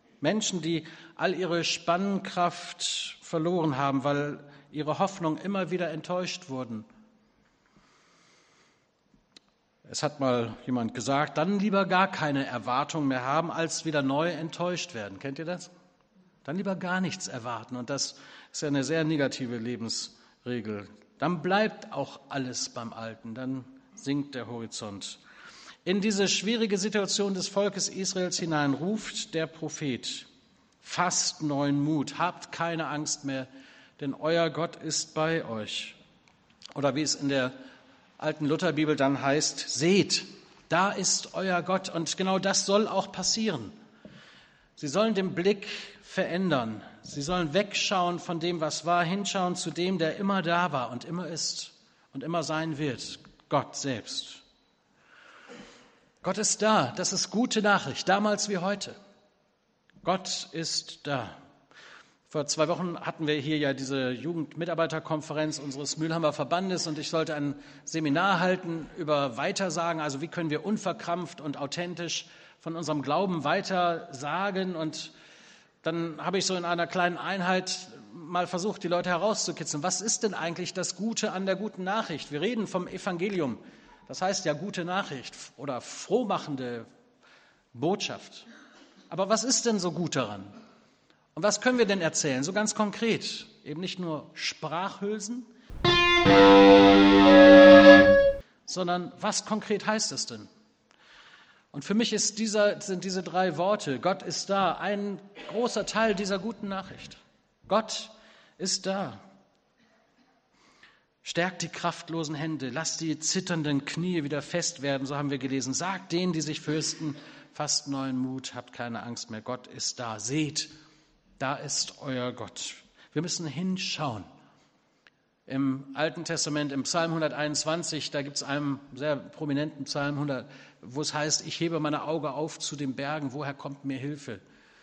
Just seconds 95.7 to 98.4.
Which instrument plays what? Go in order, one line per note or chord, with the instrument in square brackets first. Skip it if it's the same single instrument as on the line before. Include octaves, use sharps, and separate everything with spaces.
[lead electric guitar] F4
[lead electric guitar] G2 [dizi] B4
[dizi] C#5